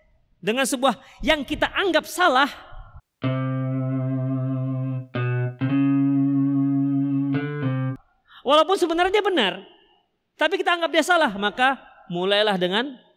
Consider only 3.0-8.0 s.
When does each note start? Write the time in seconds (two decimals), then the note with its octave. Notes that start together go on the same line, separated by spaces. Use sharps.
3.24 C3
5.15 B2
5.61 C3
5.69 C#3
7.34 D3
7.62 C3